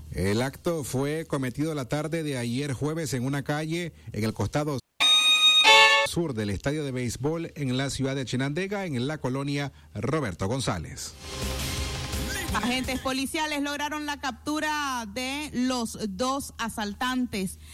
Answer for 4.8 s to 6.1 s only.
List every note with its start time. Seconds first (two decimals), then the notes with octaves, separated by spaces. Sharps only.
5.00 D#6
5.64 A4 C#5